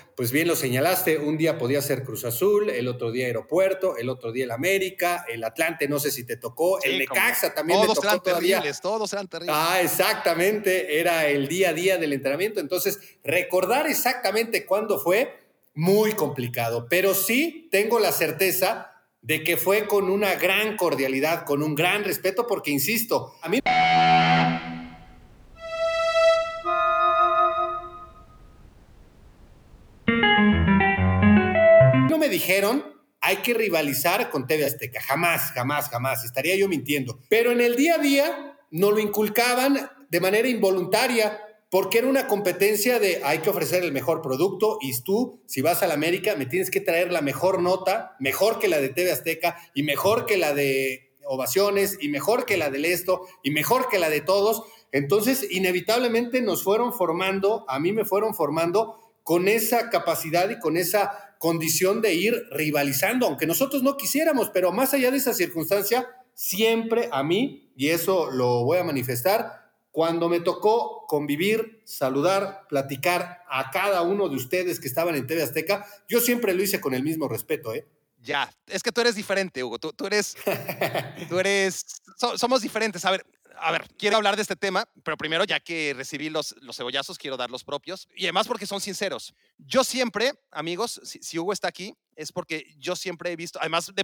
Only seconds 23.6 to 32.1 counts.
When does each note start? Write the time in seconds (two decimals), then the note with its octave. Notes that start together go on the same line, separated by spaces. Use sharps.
23.67 E2 F#5
25.54 E5
26.63 F4 E5 D#6
30.08 A#3
30.23 G#4
30.38 G#3
30.52 E2
30.68 G3
30.80 G4
30.97 F#2
31.22 G#3
31.37 F#4
31.55 E5
31.80 C3
31.93 C4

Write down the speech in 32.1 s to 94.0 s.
no me dijeron hay que rivalizar con TV Azteca, jamás, jamás, jamás, estaría yo mintiendo, pero en el día a día no lo inculcaban de manera involuntaria, porque era una competencia de hay que ofrecer el mejor producto y tú, si vas a la América, me tienes que traer la mejor nota, mejor que la de TV Azteca y mejor que la de ovaciones y mejor que la del esto y mejor que la de todos. Entonces, inevitablemente nos fueron formando, a mí me fueron formando con esa capacidad y con esa condición de ir rivalizando, aunque nosotros no quisiéramos, pero más allá de esa circunstancia, siempre a mí, y eso lo voy a manifestar, cuando me tocó convivir, saludar, platicar a cada uno de ustedes que estaban en TV Azteca, yo siempre lo hice con el mismo respeto, ¿eh? Ya, es que tú eres diferente, Hugo. Tú, tú eres, tú eres, somos diferentes. A ver, a ver, quiero hablar de este tema, pero primero, ya que recibí los, los cebollazos, quiero dar los propios. Y además porque son sinceros. Yo siempre, amigos, si, Hugo está aquí, es porque yo siempre he visto, además de